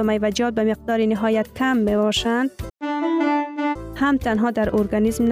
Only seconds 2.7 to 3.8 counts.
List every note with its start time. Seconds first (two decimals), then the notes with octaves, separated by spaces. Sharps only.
2.82 D4
3.02 E4
3.20 D4
3.58 D4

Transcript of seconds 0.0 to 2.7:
میوجات به مقدار نهایت کم می باشند